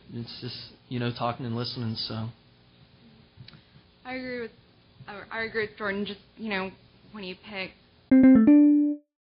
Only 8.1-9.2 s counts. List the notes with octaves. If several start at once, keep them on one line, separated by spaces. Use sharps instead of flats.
C4
C4
A3
D4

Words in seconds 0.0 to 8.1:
It's just you know talking and listening. So. I agree with I agree with Jordan. Just you know, when you pick